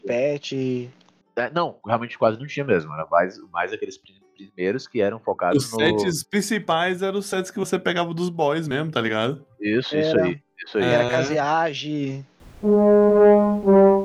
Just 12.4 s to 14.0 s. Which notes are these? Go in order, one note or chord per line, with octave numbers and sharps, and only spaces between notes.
G#3
G#3
G3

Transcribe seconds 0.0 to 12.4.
patch. É, não, realmente quase não tinha mesmo. Era mais, mais aqueles pri- primeiros que eram Os focados no. sets principais eram os sets que você pegava dos boys mesmo, tá ligado? Isso, isso Era. aí. Isso aí. É. Era caseagem.